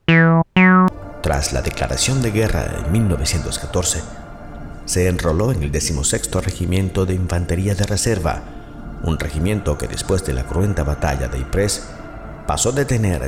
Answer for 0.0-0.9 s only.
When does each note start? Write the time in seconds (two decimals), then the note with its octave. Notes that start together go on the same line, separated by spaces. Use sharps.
0.08 E3
0.56 F#3